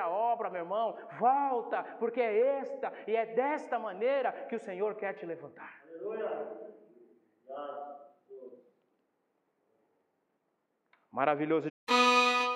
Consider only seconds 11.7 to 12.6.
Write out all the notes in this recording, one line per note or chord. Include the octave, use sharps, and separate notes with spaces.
B3 D#6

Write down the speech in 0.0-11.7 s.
a obra, meu irmão. Volta, porque é esta e é desta maneira que o Senhor quer te levantar. Aleluia. Maravilhoso